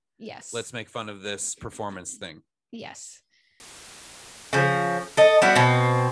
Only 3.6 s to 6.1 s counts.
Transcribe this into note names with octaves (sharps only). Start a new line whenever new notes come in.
C#3 F3
A4 D#5
G3 B3 E4 F#4
B2 C4